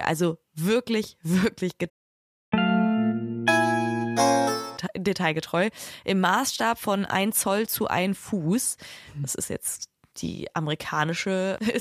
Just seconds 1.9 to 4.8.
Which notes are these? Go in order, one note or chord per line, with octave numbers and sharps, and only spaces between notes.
F#3 A3 F5
A#2
E4 G#5
A#3 C#4 C5
A4